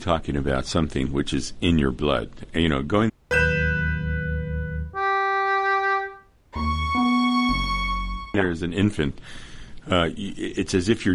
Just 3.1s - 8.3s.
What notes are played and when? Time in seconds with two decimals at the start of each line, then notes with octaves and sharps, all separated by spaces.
3.31 D1 D#2 B4 G6 E7
4.94 G4
6.56 D#2 C#6
6.95 B3
7.49 F#1